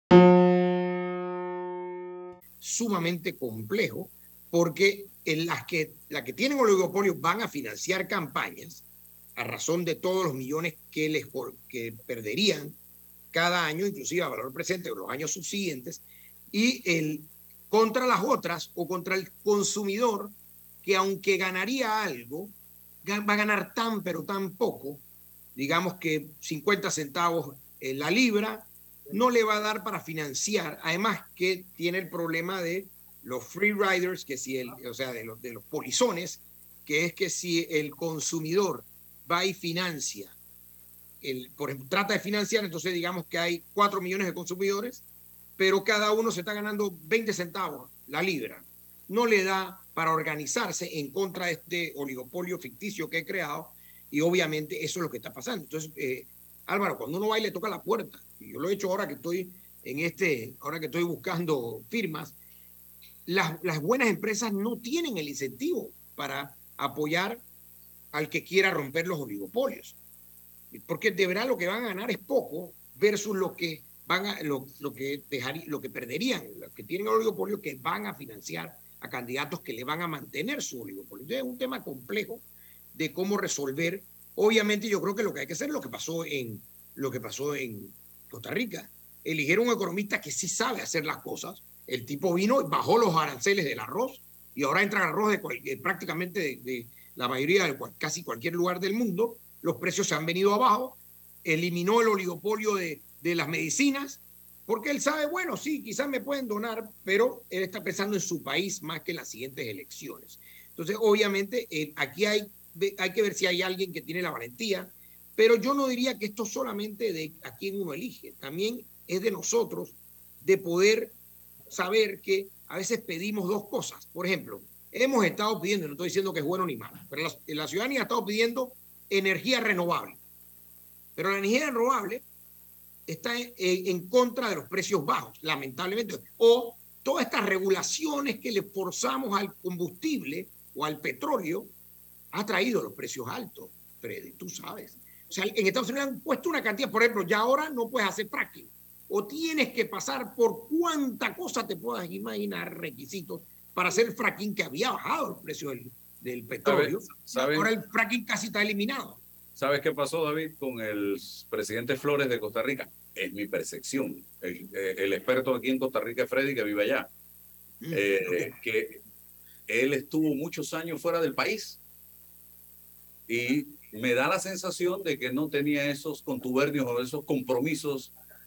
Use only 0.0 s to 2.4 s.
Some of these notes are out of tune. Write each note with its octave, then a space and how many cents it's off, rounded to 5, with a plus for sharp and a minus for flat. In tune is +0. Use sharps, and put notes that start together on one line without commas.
F3 +45